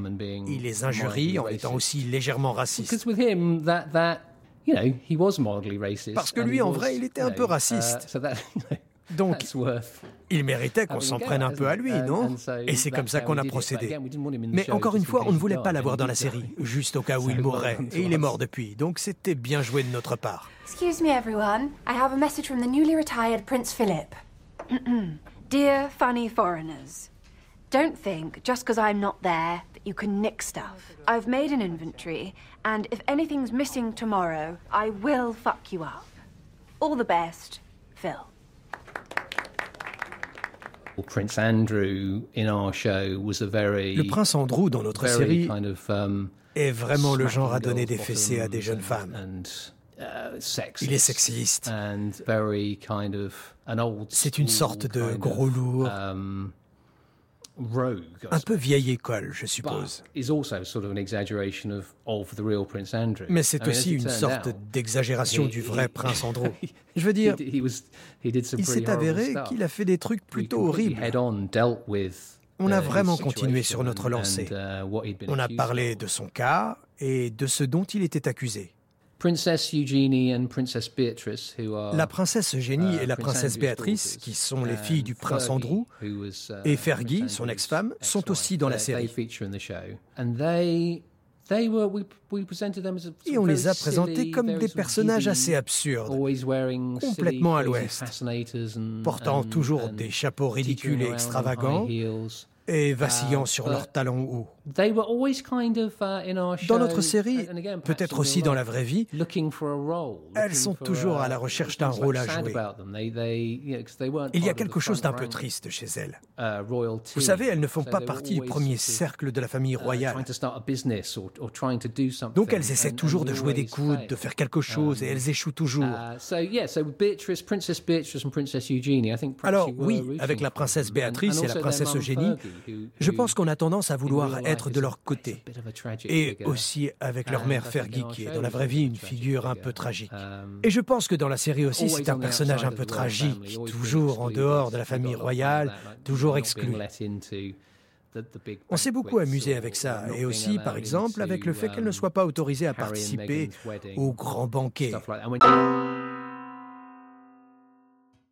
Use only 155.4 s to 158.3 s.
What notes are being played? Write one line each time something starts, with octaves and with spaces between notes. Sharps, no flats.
C3 B3 D#6 E6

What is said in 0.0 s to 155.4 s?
Il les injurie en étant aussi légèrement raciste. Parce que lui, en vrai, il était un peu raciste. Donc, Il méritait qu'on s'en prenne un peu à lui, non Et c'est comme ça qu'on a procédé. Mais encore une fois, on ne voulait pas l'avoir dans la série, juste au cas où il mourrait. Et il est mort depuis, donc c'était bien joué de notre part. Excuse me, everyone. I have a message from the newly retired Prince Philip. Dear funny foreigners, don't think just because I'm not there that you can nick stuff. I've made an inventory, and if anything's missing tomorrow, I will fuck you up. All the best, Phil. Prince Andrew in our show was a very, le prince Andrew dans notre série kind of, um, est vraiment le genre à donner des fessées à des jeunes femmes. And, uh, Il est sexiste. And very kind of an old C'est une sorte de gros lourd. Um, un peu vieille école, je suppose. Mais c'est aussi une sorte d'exagération du vrai prince Andrew. Je veux dire, il s'est avéré qu'il a fait des trucs plutôt horribles. On a uh, vraiment continué sur notre lancée. Uh, On a parlé de son cas et de ce dont il était accusé. La princesse Eugénie uh, et la princesse Béatrice, qui sont les filles du prince Andrew, uh, et Fergie, son ex-femme, sont aussi dans la série. Et on les a présentés comme des personnages assez absurdes, complètement à l'ouest, portant toujours des chapeaux ridicules et extravagants, et vacillant sur uh, leurs talons hauts. Uh, dans notre série, peut-être aussi dans la vraie vie, elles sont toujours à la recherche d'un rôle à jouer. Il y a quelque chose d'un peu triste chez elles. Uh, Vous savez, elles ne font pas partie du premier cercle de la famille royale. Donc elles essaient toujours de jouer des coudes, de faire quelque chose, et elles échouent toujours. Alors oui, avec la princesse Béatrice et la princesse Eugénie, je pense qu'on a tendance à vouloir être de leur côté. Et aussi avec leur mère Fergie, qui est dans la vraie vie une figure un peu tragique. Et je pense que dans la série aussi, c'est un personnage un peu tragique, toujours en dehors de la famille royale, toujours exclu. On s'est beaucoup amusé avec ça, et aussi, par exemple, avec le fait qu'elle ne soit pas autorisée à participer au grand banquet, ou